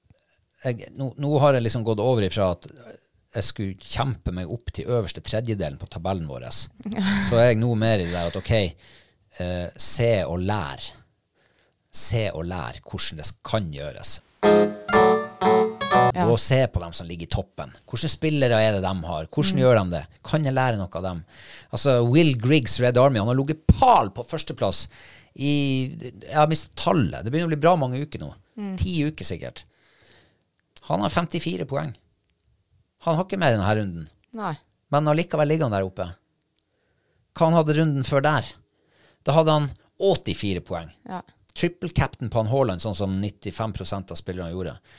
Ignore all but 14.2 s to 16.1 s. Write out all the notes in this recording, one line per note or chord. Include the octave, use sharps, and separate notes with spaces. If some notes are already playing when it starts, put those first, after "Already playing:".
G#2 F3 G#3
F5
A2 F#3 D5
A2 F#3
C#5
B2 F#3 D5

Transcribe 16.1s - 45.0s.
Ja. Gå og se på dem som ligger i toppen. Hvilke spillere er det de har? Hvordan gjør de det? Kan jeg lære noe av dem? Altså, Will Griggs Red Army han har ligget pal på førsteplass i Jeg har mistet tallet. Det begynner å bli bra mange uker nå. Ti uker sikkert. Han har 54 poeng. Han har ikke mer i denne runden, Nei. men allikevel ligger han der oppe. Hva han hadde runden før der? Da hadde han 84 poeng. Ja. Triple captain på han Haaland, sånn som 95% av spillerne gjorde.